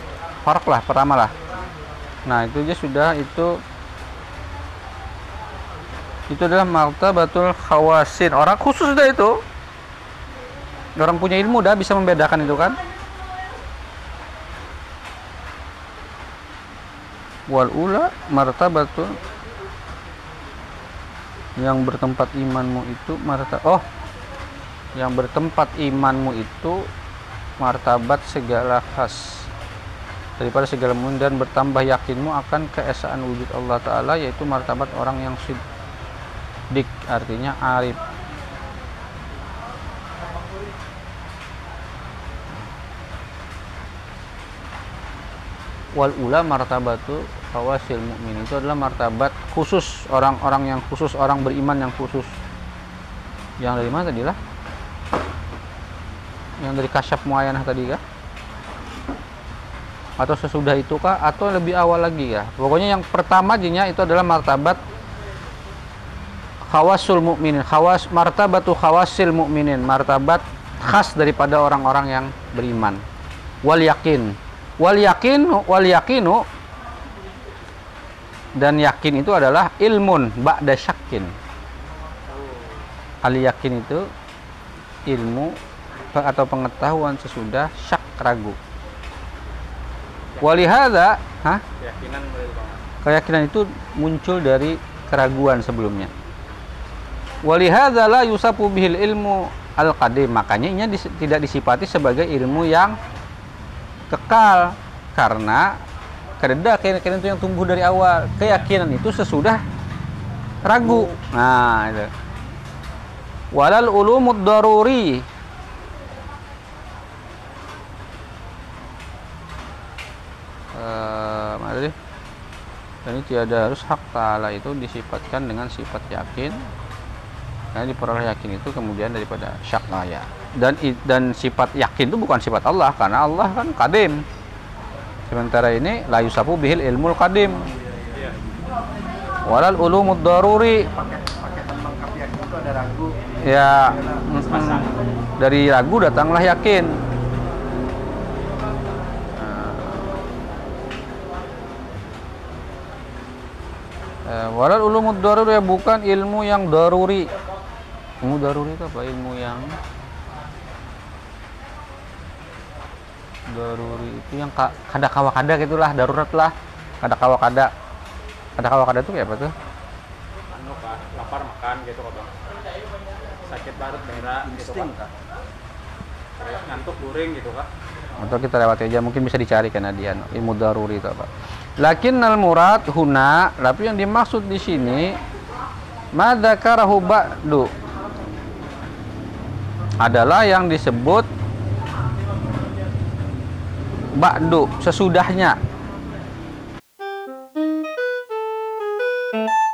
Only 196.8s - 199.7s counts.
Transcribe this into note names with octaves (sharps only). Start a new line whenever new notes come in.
G4
C4
D#4
D#5
B4
A4
G#4
B4
A3
A5